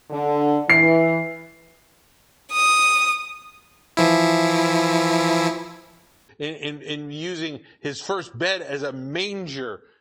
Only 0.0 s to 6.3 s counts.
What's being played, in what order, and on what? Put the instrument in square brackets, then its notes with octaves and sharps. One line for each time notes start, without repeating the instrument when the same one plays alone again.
[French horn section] D3
[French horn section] E3 [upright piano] C7
[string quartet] D#6
[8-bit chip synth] E3 F3 E4